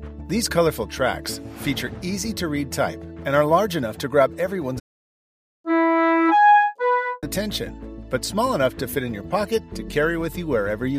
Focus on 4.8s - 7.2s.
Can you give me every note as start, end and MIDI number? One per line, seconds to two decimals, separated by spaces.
5.68 6.30 64
6.31 6.65 80
6.80 7.10 71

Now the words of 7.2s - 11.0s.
attention, but small enough to fit in your pocket to carry with you wherever you